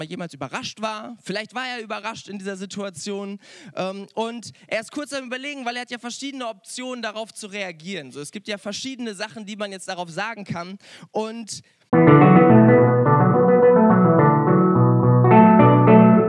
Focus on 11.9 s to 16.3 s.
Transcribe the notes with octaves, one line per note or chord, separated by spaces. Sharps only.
E3 B3
D3 D4
E3 F#3 F#4
B3
B2 A3
B3
B2
B3
B2 D3 D4
F#3 F#4
F#3 B3 B4
B3 B4
F#3 B3 B4
A3 A4
B2 F#3 F#4
E3 E4
A2 D3 D4
E3 F#3 F#4
B2
B2
F#4
F#3 A3 A4
B2 D4 D5
F#3 A3 A4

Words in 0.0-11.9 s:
jemals überrascht war. Vielleicht war er überrascht in dieser Situation. Ähm, und er ist kurz am Überlegen, weil er hat ja verschiedene Optionen, darauf zu reagieren. So, es gibt ja verschiedene Sachen, die man jetzt darauf sagen kann. Und